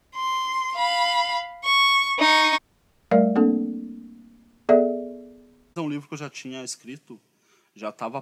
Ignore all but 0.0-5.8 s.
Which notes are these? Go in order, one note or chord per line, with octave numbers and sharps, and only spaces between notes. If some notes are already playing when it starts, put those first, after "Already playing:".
C6
F5 B5
C#6
D#4 C#6
G3 A3 A#4 D5 F5
A#3 C4 D4 A4
B3 G#4 A4 D5 E5